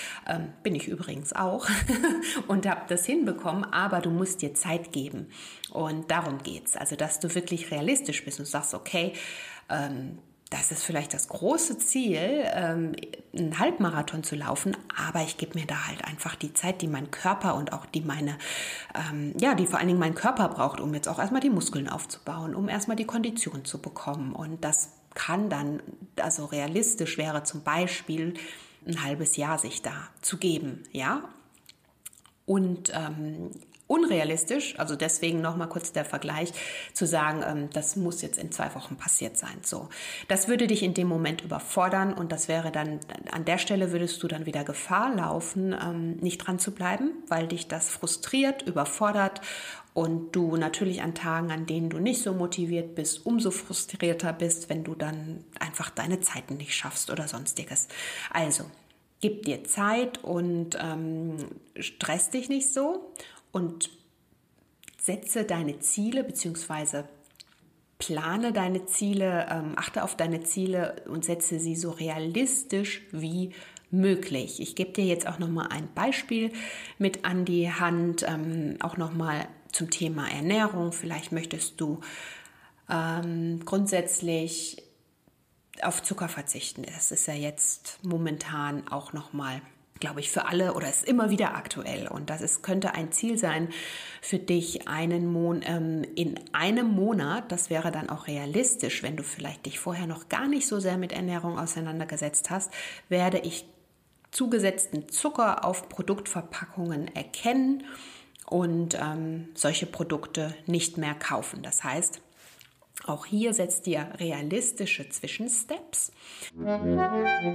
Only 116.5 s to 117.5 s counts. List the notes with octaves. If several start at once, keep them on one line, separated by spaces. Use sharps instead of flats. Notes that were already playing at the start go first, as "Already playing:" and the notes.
E2
G#3
F2
F#4
A3
G5
F3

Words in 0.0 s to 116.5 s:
Ähm, bin ich übrigens auch und habe das hinbekommen. Aber du musst dir Zeit geben und darum geht's. Also dass du wirklich realistisch bist und sagst, okay. Ähm, das ist vielleicht das große Ziel, ähm, einen Halbmarathon zu laufen, aber ich gebe mir da halt einfach die Zeit, die mein Körper und auch die meine, ähm, ja, die vor allen Dingen mein Körper braucht, um jetzt auch erstmal die Muskeln aufzubauen, um erstmal die Kondition zu bekommen. Und das kann dann, also realistisch wäre zum Beispiel ein halbes Jahr sich da zu geben, ja. Und ähm, unrealistisch, also deswegen nochmal kurz der Vergleich, zu sagen, ähm, das muss jetzt in zwei Wochen passiert sein. So, das würde dich in dem Moment überfordern und das wäre dann, an der Stelle würdest du dann wieder Gefahr laufen, ähm, nicht dran zu bleiben, weil dich das frustriert, überfordert und du natürlich an Tagen, an denen du nicht so motiviert bist, umso frustrierter bist, wenn du dann einfach deine Zeiten nicht schaffst oder sonstiges. Also, gib dir Zeit und ähm, stress dich nicht so und setze deine Ziele bzw. plane deine Ziele, ähm, achte auf deine Ziele und setze sie so realistisch wie möglich. Ich gebe dir jetzt auch noch mal ein Beispiel mit an die Hand, ähm, auch noch mal zum Thema Ernährung. Vielleicht möchtest du ähm, grundsätzlich auf Zucker verzichten. Das ist ja jetzt momentan auch noch mal glaube ich, für alle oder ist immer wieder aktuell. Und das ist, könnte ein Ziel sein für dich, einen Mon ähm, in einem Monat, das wäre dann auch realistisch, wenn du vielleicht dich vorher noch gar nicht so sehr mit Ernährung auseinandergesetzt hast, werde ich zugesetzten Zucker auf Produktverpackungen erkennen und ähm, solche Produkte nicht mehr kaufen. Das heißt, auch hier setzt dir realistische Zwischensteps